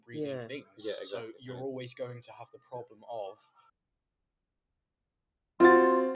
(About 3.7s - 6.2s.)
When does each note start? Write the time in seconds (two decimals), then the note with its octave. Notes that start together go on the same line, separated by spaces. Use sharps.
5.60 C4 F4 F#4 C6 A6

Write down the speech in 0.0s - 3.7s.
breathing Yeah. things. Yeah, So you're always going to have the problem of